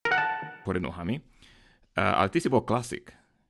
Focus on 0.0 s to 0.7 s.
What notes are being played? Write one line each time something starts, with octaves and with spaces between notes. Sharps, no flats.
A#4
F#5
A5